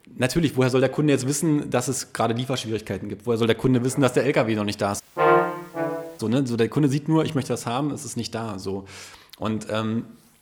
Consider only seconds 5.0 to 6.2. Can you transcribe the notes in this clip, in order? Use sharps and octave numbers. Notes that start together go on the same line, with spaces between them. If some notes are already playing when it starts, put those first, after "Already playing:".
D#3 F3
D3 E3